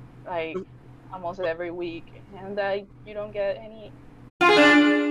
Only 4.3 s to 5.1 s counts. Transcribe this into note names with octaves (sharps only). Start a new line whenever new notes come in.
F4
G#4
D4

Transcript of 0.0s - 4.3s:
like almost every week, and uh, you don't get any